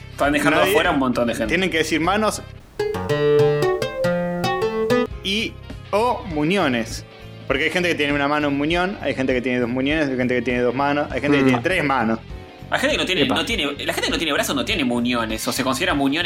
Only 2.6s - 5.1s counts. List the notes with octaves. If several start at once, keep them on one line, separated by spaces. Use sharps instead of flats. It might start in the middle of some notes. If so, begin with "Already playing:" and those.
G#4
F#2
D3
D3
F#4
C5
F3
F#4
A3
B3